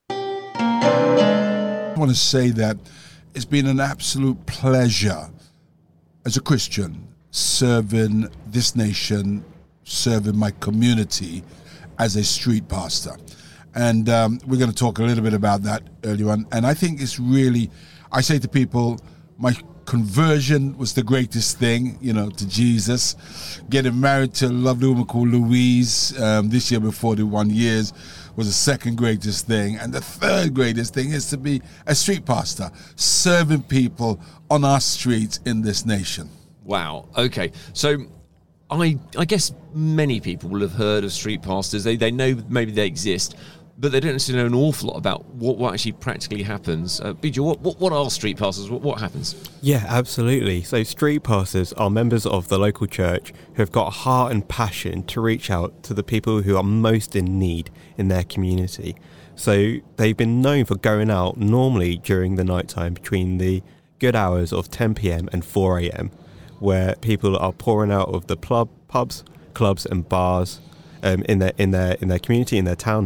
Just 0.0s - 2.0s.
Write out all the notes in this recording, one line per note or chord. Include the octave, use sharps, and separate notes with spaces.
G4
A#3 A#4
C3 E3 C4 D4 B4 D5
G#3 A4 D5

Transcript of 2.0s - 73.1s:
want to say that it's been an absolute pleasure as a Christian serving this nation, serving my community as a street pastor. And um, we're going to talk a little bit about that earlier on. And I think it's really, I say to people, my conversion was the greatest thing, you know, to Jesus. Getting married to a lovely woman called Louise um, this year before the one years was the second greatest thing. And the third greatest thing is to be a street pastor, serving people on our streets in this nation. Wow. Okay. So I I guess many people will have heard of street pastors. They they know maybe they exist, but they don't necessarily know an awful lot about what, what actually practically happens. Uh, what, what, what are street pastors? What, what happens? Yeah, absolutely. So, street pastors are members of the local church who have got heart and passion to reach out to the people who are most in need in their community. So, they've been known for going out normally during the night time between the good hours of 10 pm and 4 am, where people are pouring out of the pub, pubs, clubs, and bars um, in their in their in their community, in their town,